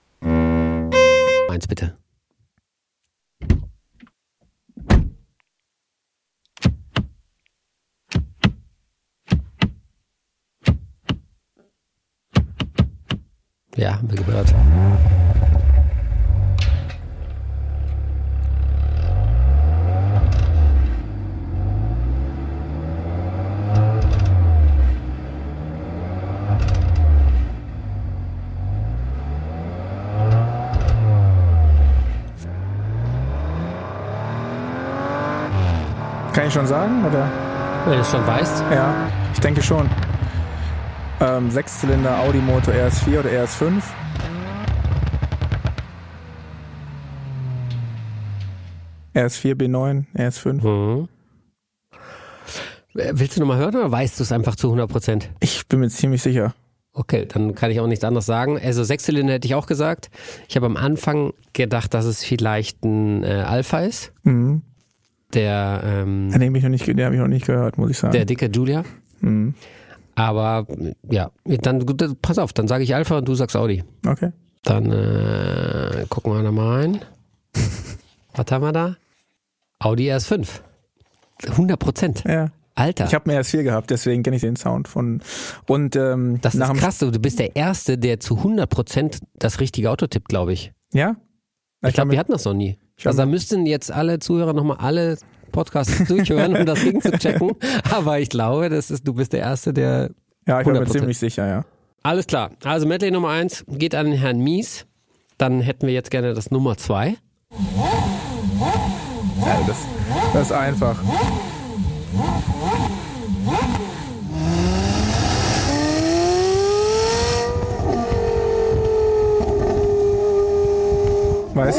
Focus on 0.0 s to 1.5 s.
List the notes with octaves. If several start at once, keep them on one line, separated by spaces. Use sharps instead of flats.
E2
C5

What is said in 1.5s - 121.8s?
eins bitte. Ja, haben wir gehört. Kann ich schon sagen? Oder? Wenn du es schon weißt, Ja, ich denke schon. Ähm, Sechszylinder Audi Motor RS4 oder RS5. RS4 B9, RS5. mhm. Willst du nochmal hören oder weißt du es einfach zu 100 Prozent? Ich bin mir ziemlich sicher. Okay, dann kann ich auch nichts anderes sagen. Also Sechszylinder hätte ich auch gesagt. Ich habe am Anfang gedacht, dass es vielleicht ein äh, Alpha ist. Mhm. Der, ähm, Den habe ich noch nicht, den habe ich noch nicht gehört, muss ich sagen. der dicke Julia. Mhm. Aber ja, dann pass auf, dann sage ich Alpha und du sagst Audi. Okay. Dann äh, gucken wir da mal rein. Was haben wir da? Audi RS5. 100 Prozent. Ja. Alter, Ich habe einen RS4 gehabt, deswegen kenne ich den Sound von. Und ähm, das nach ist krass. Du du bist der Erste, der zu 100 Prozent das richtige Auto tippt, glaube ich. Ja? Ich glaube, wir hatten das noch nie. Also da müssten jetzt alle Zuhörer nochmal alle Podcasts durchhören, um das Ding zu checken. Aber ich glaube, das ist, du bist der Erste, der. ja, ich bin mir 100%. ziemlich sicher, ja. Alles klar. Also Medley Nummer eins geht an Herrn Mies. Dann hätten wir jetzt gerne das Nummer zwei. ja das, das ist einfach. Weißt